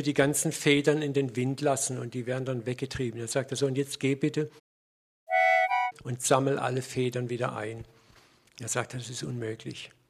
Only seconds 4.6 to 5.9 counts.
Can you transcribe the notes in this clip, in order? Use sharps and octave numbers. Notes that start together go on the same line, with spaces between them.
E5 F#5
F#5 G5 B5